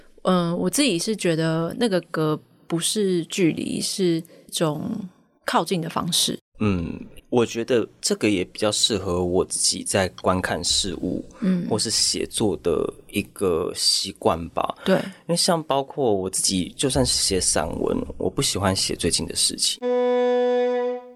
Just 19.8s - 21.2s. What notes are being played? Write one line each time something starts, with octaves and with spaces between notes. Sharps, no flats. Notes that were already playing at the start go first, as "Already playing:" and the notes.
B3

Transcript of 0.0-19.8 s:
嗯嗯，我自己是觉得那个隔不是距离，是一种靠近的方式。嗯，我觉得这个也比较适合我自己在观看事物，嗯，或是写作的一个习惯吧。对，因为像包括我自己，就算是写散文，我不喜欢写最近的事情。